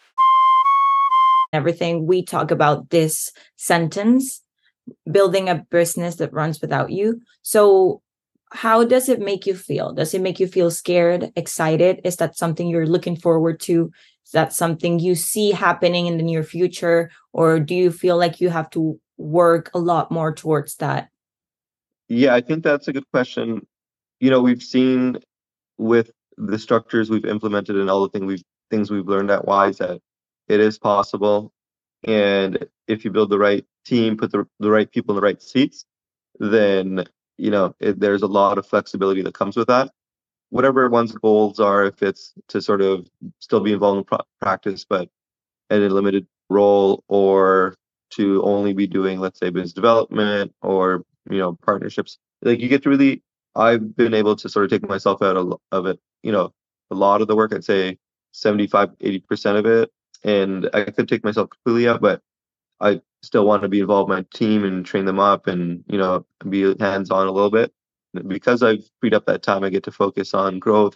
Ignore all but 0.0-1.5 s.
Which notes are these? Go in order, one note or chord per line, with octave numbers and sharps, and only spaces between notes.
C6
C#6
C6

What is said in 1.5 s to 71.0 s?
everything we talk about this sentence building a business that runs without you. So, how does it make you feel? Does it make you feel scared, excited? Is that something you're looking forward to? Is that something you see happening in the near future? Or do you feel like you have to work a lot more towards that? Yeah, I think that's a good question. You know, we've seen with the structures we've implemented and all the things we've things we've learned at Wize that it is possible. And if you build the right team, put the, the right people in the right seats, then you know it, there's a lot of flexibility that comes with that. Whatever one's goals are, if it's to sort of still be involved in practice, but in a limited role, or to only be doing, let's say, business development or you know partnerships, like you get to really. I've been able to sort of take myself out of, of it. You know, a lot of the work, I'd say 75, 80% of it. And I could take myself completely out, but I still want to be involved in my team and train them up and you know be hands on a little bit. Because I've freed up that time, I get to focus on growth